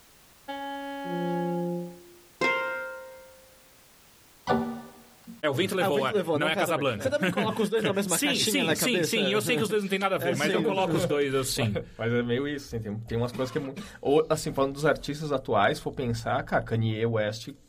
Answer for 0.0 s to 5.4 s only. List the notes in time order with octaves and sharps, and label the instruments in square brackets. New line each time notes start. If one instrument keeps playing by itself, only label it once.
[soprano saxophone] C#4
[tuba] F3
[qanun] A#4 C5
[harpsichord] D#2 D5 F#5 B5